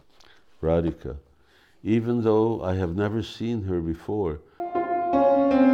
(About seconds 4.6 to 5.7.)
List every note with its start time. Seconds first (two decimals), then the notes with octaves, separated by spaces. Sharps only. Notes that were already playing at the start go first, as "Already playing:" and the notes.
Already playing: F4
4.75 F4
5.13 C#4
5.51 C4